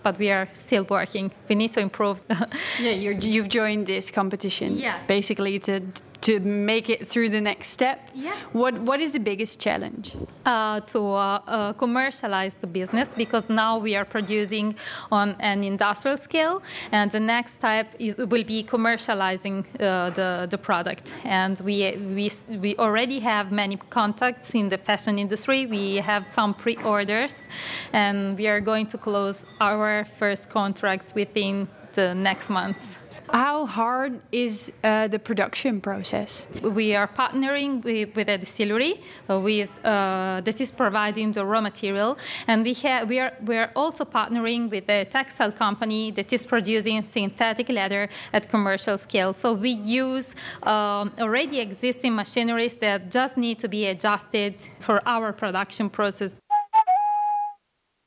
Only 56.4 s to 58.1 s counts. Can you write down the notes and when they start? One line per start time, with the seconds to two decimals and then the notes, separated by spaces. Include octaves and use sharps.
56.51 G#5
56.74 A5
56.87 F#5
56.96 G#5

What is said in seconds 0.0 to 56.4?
But we are still working. We need to improve. yeah, you have joined this competition. Yeah. Basically, to to make it through the next step. Yeah. What What is the biggest challenge? Uh, to uh, uh, commercialize the business because now we are producing on an industrial scale, and the next step is will be commercializing uh, the the product. And we we we already have many contacts in the fashion industry. We have some pre-orders, and we are going to close our first contracts within the next months. How hard is uh, the production process? We are partnering with, with a distillery uh, with, uh, that is providing the raw material, and we, have, we, are, we are also partnering with a textile company that is producing synthetic leather at commercial scale. So we use um, already existing machineries that just need to be adjusted for our production process.